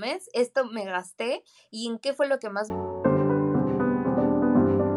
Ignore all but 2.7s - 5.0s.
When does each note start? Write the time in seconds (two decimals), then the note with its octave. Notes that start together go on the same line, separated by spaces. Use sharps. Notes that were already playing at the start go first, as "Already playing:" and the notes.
Already playing: F#2 F#3 A4
3.04 F#2 D3 G3 C5
3.30 B4
3.54 E2 B2 G3 C4
3.80 B3
4.04 E2 B2 G3 C4
4.18 D4
4.42 B3
4.55 G2 E3 G3 C4
4.80 D4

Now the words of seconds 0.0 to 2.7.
mes, esto me gasté, ¿y en qué fue lo que más